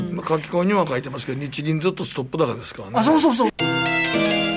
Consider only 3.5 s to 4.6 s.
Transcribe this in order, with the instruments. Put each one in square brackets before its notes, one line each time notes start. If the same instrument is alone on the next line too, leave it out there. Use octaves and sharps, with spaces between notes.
[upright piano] C3 E3 [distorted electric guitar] F5
[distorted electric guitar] E5
C5
[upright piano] E3 G#3 [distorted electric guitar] D5
[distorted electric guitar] G#5
F5